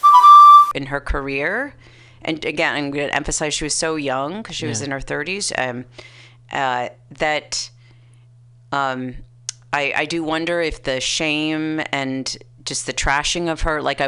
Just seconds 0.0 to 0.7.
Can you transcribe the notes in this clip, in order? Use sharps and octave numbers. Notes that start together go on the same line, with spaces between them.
D6
B5
D6